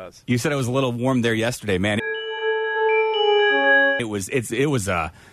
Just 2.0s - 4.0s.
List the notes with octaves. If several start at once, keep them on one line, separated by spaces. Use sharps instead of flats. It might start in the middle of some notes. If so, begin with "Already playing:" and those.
Already playing: A4 G#6 D7
F#7
A4 G#6
G#6
A4
D7
G#4 F#7
G#6
C#4
G#6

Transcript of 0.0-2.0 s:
You said it was a little warm there yesterday, man.